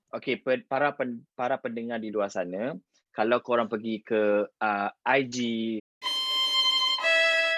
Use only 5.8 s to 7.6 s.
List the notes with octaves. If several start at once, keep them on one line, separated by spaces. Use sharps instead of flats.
C6
E5 G#6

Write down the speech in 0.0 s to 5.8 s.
Okay, para pen, para pendengar di luar sana, kalau korang pergi ke uh, IG